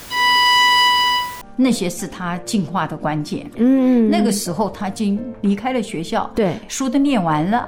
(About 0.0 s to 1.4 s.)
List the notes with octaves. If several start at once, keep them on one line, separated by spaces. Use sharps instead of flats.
B5